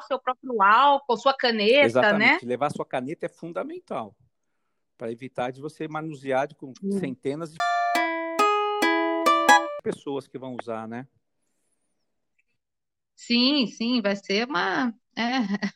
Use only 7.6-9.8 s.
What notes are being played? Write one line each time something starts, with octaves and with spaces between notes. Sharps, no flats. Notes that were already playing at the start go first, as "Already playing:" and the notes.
Already playing: D5 F5
E4
G#4
E4
D5
G#5 B5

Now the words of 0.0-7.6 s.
seu próprio álcool, sua caneta, Exatamente. né? Levar sua caneta é fundamental para evitar de você manusear com centenas de